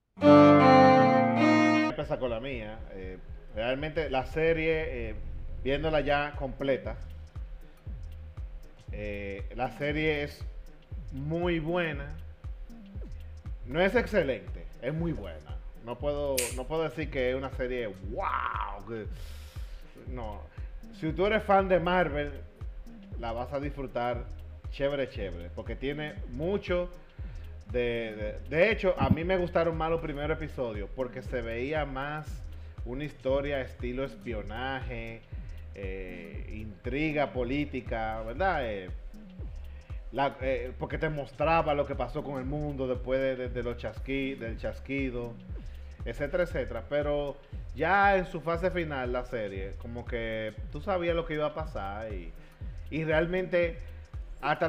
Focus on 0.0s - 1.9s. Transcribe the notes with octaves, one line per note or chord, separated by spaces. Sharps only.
G2 D3 F3 D4
C4
A#2 F3
D#4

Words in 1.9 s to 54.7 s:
empezar con la mía. Realmente la serie, eh, viéndola ya completa, eh, la serie es muy buena. No es excelente, es muy buena. No puedo, no puedo decir que es una serie wow. No. Si tú eres fan de Marvel, la vas a disfrutar chévere, chévere. Porque tiene mucho de, de, hecho, a mí me gustaron más los primeros episodios porque se veía más una historia estilo espionaje, eh, intriga política, ¿verdad? Eh, eh, porque te mostraba lo que pasó con el mundo después de, los chasqui, del chasquido, etcétera, etcétera. Pero ya en su fase final, la serie, como que tú sabías lo que iba a pasar y, y realmente hasta